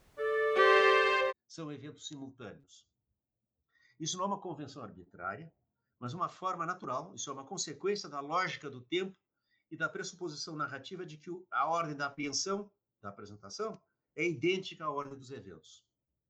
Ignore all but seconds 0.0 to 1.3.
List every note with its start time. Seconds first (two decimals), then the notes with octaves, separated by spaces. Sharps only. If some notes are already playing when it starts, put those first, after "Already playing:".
0.19 A4 D5
0.56 G4 C5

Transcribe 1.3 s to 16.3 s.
São eventos simultâneos. Isso não é uma convenção arbitrária, mas uma forma natural, isso é uma consequência da lógica do tempo e da pressuposição narrativa de que a ordem da apreensão, da apresentação, é idêntica à ordem dos eventos.